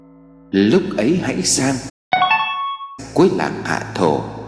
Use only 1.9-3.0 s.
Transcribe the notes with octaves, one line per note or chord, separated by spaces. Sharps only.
F#5
C#6
A5
C#6